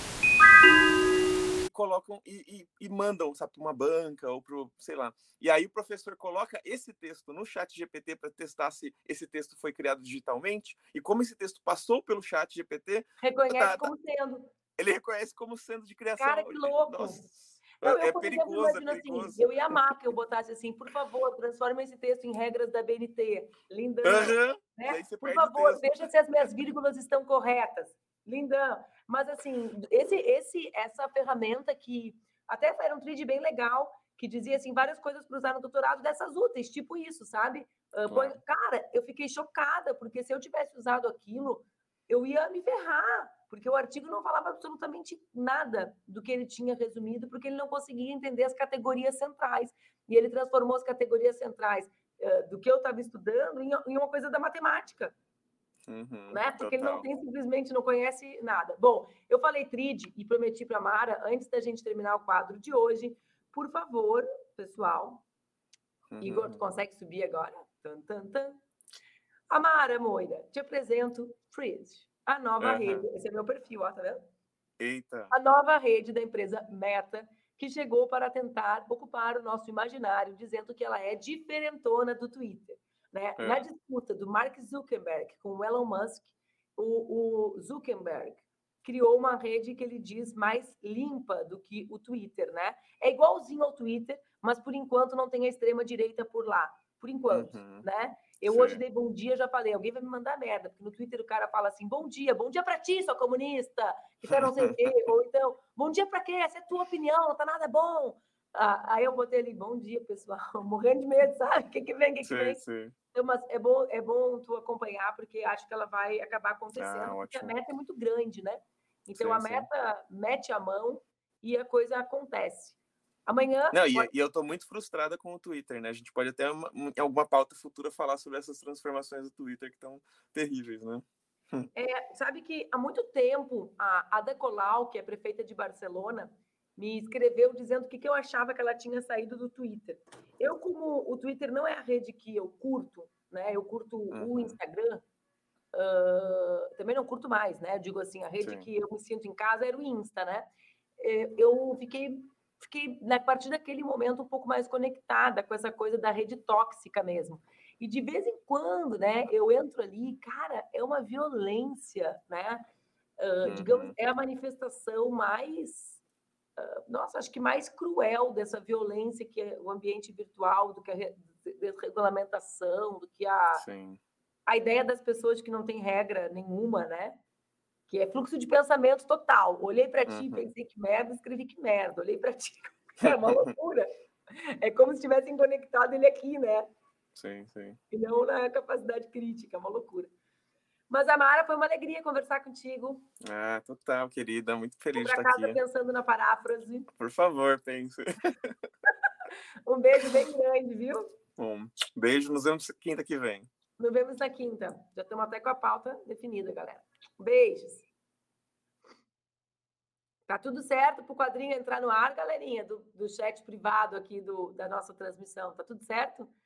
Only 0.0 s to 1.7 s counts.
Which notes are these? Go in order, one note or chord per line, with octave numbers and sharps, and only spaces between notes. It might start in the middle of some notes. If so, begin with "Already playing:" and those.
D#7
D#6 G6 G#6 B6
D#4 F#4 F7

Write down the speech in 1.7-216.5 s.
colocam e, e, e mandam, sabe, para uma banca ou para, sei lá. E aí o professor coloca esse texto no chat GPT para testar se esse texto foi criado digitalmente, e como esse texto passou pelo chat GPT... Reconhece tá, tá como sendo. Ele reconhece como sendo de criação. Cara, que louco! Nossa. É, perigoso, é assim, perigoso. Assim, eu ia amar que eu botasse assim, por favor, transforme esse texto em regras da BNT. Lindão. Uhum. Né? Por favor, veja se as minhas vírgulas estão corretas. Lindão. Mas assim, esse, esse, essa ferramenta que até era um trade bem legal, que dizia assim várias coisas para usar no doutorado dessas úteis, tipo isso, sabe? Uh, claro. Cara, eu fiquei chocada, porque se eu tivesse usado aquilo, eu ia me ferrar porque o artigo não falava absolutamente nada do que ele tinha resumido, porque ele não conseguia entender as categorias centrais. E ele transformou as categorias centrais uh, do que eu estava estudando em, em, uma coisa da matemática. Uhum, né? Porque total. ele não tem simplesmente não conhece nada. Bom, eu falei TRID e prometi para a Mara, antes da gente terminar o quadro de hoje, por favor, pessoal. Uhum. Igor, tu consegue subir agora? Tan, tan, tan. Amara Moira, te apresento TRID a nova uhum. rede. Esse é meu perfil, ó, tá vendo? Eita. A nova rede da empresa Meta, que chegou para tentar ocupar o nosso imaginário, dizendo que ela é diferentona do Twitter. Né? É. Na disputa do Mark Zuckerberg com o Elon Musk, o, o, Zuckerberg criou uma rede que ele diz mais limpa do que o Twitter, né? É igualzinho ao Twitter, mas por enquanto não tem a extrema direita por lá, por enquanto, uhum. né? Eu Sim. hoje dei bom dia, já falei, alguém vai me mandar merda, porque no Twitter o cara fala assim, bom dia, bom dia para ti, sua comunista, que tá não sei o quê, ou então, bom dia para quê? Essa é tua opinião, não tá nada bom. Ah, aí eu botei ali, bom dia, pessoal, morrendo de medo, sabe? O que, que vem, o que, que vem? Sim. Então, mas é bom, é bom tu acompanhar, porque acho que ela vai acabar acontecendo, ah, porque a meta é muito grande, né? Então sim, a meta mete a mão e a coisa acontece. Amanhã. Não, pode... e, eu estou muito frustrada com o Twitter, né? A gente pode até, em alguma pauta futura, falar sobre essas transformações do Twitter que estão terríveis, né? Hum. É, sabe que há muito tempo a Ada Colau, que é prefeita de Barcelona, me escreveu dizendo o que, que eu achava que ela tinha saído do Twitter. Eu, como o Twitter não é a rede que eu curto, né? Eu curto uhum. o Instagram, uh, também não curto mais, né? Eu digo assim, a rede Sim. que eu me sinto em casa era o Insta, né? É, eu fiquei fiquei, a partir daquele momento, um pouco mais conectada com essa coisa da rede tóxica mesmo. E de vez em quando, né, eu entro ali, cara, é uma violência, né? Uh, uhum. Digamos, é a manifestação mais, uh, nossa, acho que mais cruel dessa violência que é o ambiente virtual, do que a desregulamentação, do que a, Sim. a ideia das pessoas que não tem regra nenhuma, né? Que é fluxo de pensamento total. Olhei para ti, uhum. pensei que merda, escrevi que merda. Olhei para ti, é uma loucura. É como se estivessem conectado ele aqui, né? Sim, sim. E não na capacidade crítica, é uma loucura. Mas, Amara, foi uma alegria conversar contigo. Ah, total, querida. Muito feliz de estar casa aqui. pensando na paráfrase. Por favor, pense. um beijo bem grande, viu? Um beijo, nos vemos quinta que vem. Nos vemos na quinta. Já estamos até com a pauta definida, galera. Beijos. Tá tudo certo para o quadrinho entrar no ar, galerinha, do, do chat privado aqui do, da nossa transmissão. Tá tudo certo?